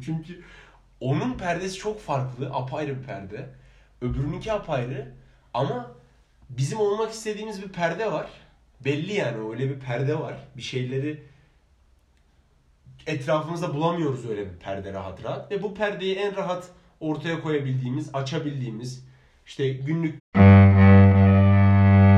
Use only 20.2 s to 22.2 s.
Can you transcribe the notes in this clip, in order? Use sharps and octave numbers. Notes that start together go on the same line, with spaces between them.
G2
G2
G2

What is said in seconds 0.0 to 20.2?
Çünkü onun perdesi çok farklı, apayrı bir perde. Öbürününki apayrı ama bizim olmak istediğimiz bir perde var. Belli yani öyle bir perde var. Bir şeyleri etrafımızda bulamıyoruz öyle bir perde rahat rahat. Ve bu perdeyi en rahat ortaya koyabildiğimiz, açabildiğimiz, işte günlük